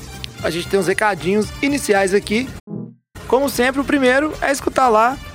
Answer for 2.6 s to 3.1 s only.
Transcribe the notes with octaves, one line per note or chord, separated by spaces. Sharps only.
B2 E3 G3 G#3 A#3